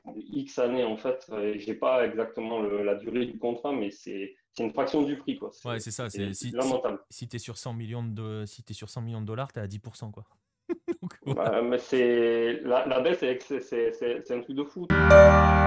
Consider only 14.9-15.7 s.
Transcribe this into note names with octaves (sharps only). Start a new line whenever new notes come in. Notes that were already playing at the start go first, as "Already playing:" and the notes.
Already playing: D#2 D#3 G3
D5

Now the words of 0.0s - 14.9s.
X années, en fait. J'ai pas exactement le, la durée du contrat, mais c'est une fraction du prix. Quoi. Ouais, c'est ça. C'est, si, si, tu es sur 100 millions de, si es sur 100 millions de dollars, tu es à 10%. Quoi. mais c'est, la, la baisse, c'est, un truc de fou.